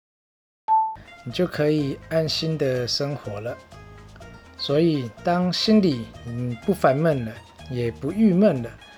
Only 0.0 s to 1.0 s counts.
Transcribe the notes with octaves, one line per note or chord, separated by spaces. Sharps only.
A5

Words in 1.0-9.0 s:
你就可以安心的生活了。所以，当心里嗯不烦闷了，也不郁闷了，